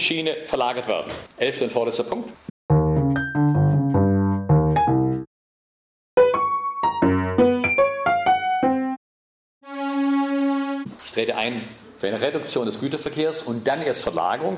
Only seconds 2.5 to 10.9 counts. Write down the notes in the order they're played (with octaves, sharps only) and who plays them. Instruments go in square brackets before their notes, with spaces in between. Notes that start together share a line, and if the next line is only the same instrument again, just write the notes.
[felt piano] D#2
C#3
G6
D3
G1
C#3
G2
D#2
G#5
C2
[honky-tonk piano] B4
C#6
A#5
F#2
B3
D7
C#5
F5
F#5
C4
[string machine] C#4